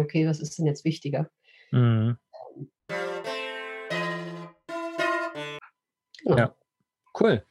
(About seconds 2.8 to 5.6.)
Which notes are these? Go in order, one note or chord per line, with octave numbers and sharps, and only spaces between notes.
F3 G3
A3 C4
E3 D#5
E4
E4 F4 D#5
D3